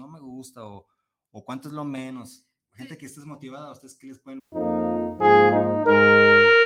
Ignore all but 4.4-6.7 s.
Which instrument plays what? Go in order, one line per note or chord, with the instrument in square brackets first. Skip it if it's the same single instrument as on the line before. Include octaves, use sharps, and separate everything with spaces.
[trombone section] F2 F3 A#3 D#4
G#2 F3 A#3 G#4
D#4
G#2 G#3 A#4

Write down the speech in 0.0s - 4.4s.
no me gusta o, o cuánto es lo menos gente que estés motivada, ¿ustedes qué les pueden